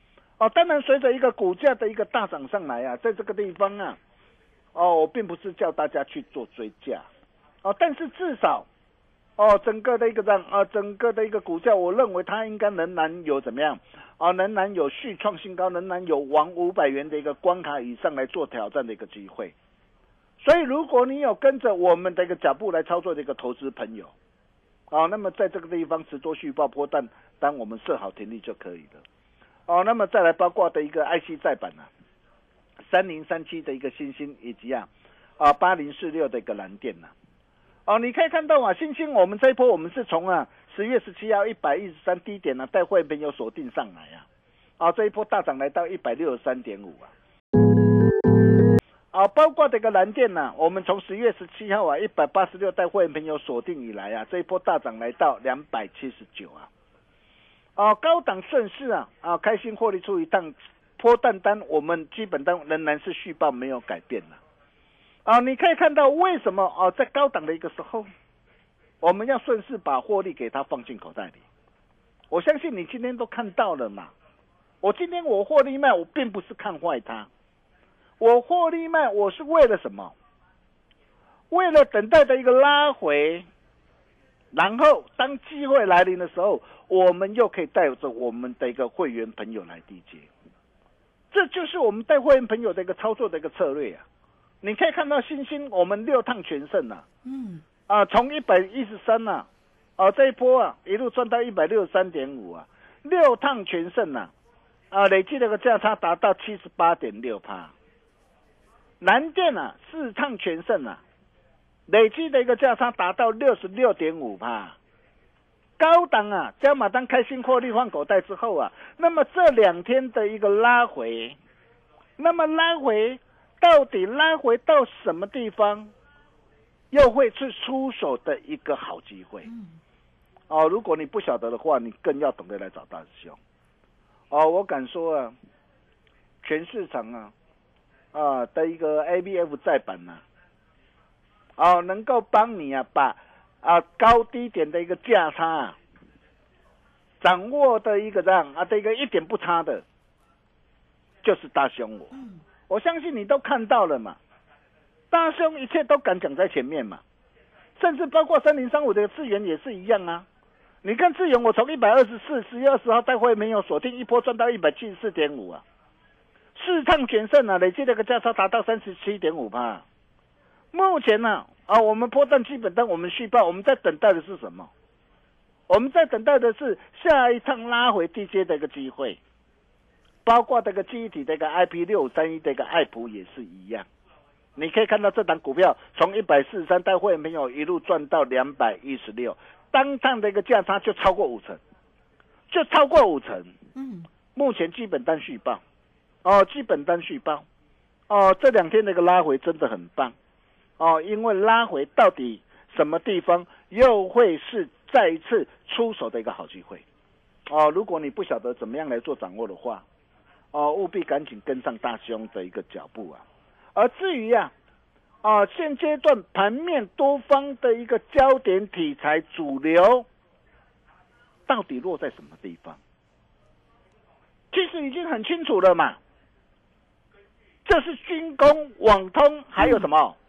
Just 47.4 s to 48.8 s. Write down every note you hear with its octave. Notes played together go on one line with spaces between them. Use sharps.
A2 F3 G#3 B3 G#4
G#4
G4 A4
A2 F3 G#3 B3 G4 A4
G#4 A#4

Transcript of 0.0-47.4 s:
哦，当然随着一个股价的一个大涨上来啊，在这个地方啊，哦，我并不是叫大家去做追价，哦，但是至少。哦，整个的一个涨啊，整个的一个股价，我认为它应该仍然有怎么样啊？仍然有续创新高，仍然有往五百元的一个关卡以上来做挑战的一个机会。所以，如果你有跟着我们的一个脚步来操作的一个投资朋友，啊，那么在这个地方持多续爆波段，当我们设好停利就可以了。哦，那么再来包括的一个 IC 再版呢，三零三七的一个新星，以及啊啊八零四六的一个蓝电呢。哦，你可以看到啊，星星，我们这一波我们是从啊十月十七号一百一十三低点呢带会朋友锁定上来啊，啊这一波大涨来到一百六十三点五啊，